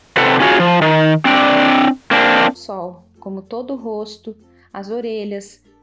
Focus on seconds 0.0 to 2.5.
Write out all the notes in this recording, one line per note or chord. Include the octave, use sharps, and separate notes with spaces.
C3 C4 A4 B4 F#5
C#4 F4 F#4 G#4 C#5
F3
D#3
C4 D4 D5
A#3 C4 D4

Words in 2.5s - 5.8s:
sol, como todo o rosto, as orelhas,